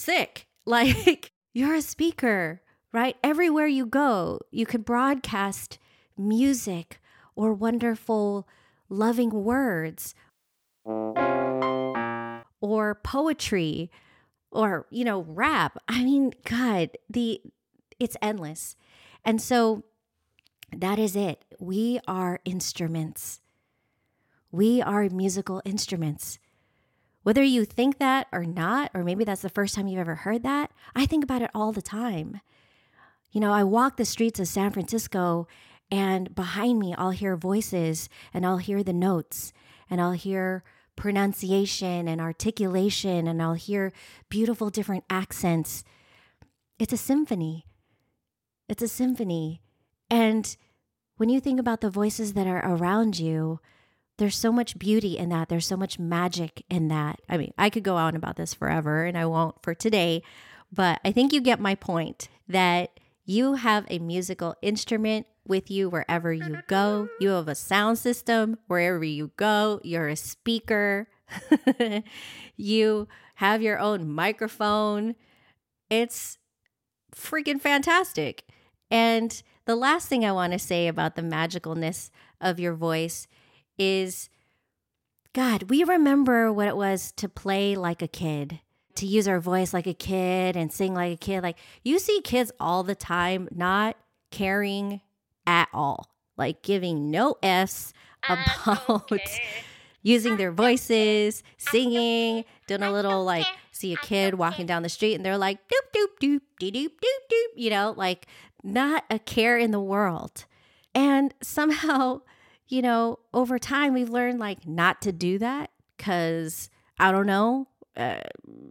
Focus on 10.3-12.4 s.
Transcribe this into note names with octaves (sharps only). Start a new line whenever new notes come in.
A2
C3 C#4 F4
C6
A#2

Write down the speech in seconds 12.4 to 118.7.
or poetry or you know rap i mean god the it's endless and so that is it. We are instruments. We are musical instruments. Whether you think that or not, or maybe that's the first time you've ever heard that, I think about it all the time. You know, I walk the streets of San Francisco and behind me, I'll hear voices and I'll hear the notes and I'll hear pronunciation and articulation and I'll hear beautiful different accents. It's a symphony. It's a symphony. And when you think about the voices that are around you, there's so much beauty in that. There's so much magic in that. I mean, I could go on about this forever and I won't for today, but I think you get my point that you have a musical instrument with you wherever you go. You have a sound system wherever you go. You're a speaker. you have your own microphone. It's freaking fantastic. And the last thing I want to say about the magicalness of your voice is God, we remember what it was to play like a kid, to use our voice like a kid and sing like a kid. Like you see kids all the time not caring at all, like giving no F's about using their voices, singing, doing a little like see a kid walking down the street and they're like doop doop doop doop doop doop doop, you know, like not a care in the world. And somehow, you know, over time, we've learned like not to do that because I don't know, uh,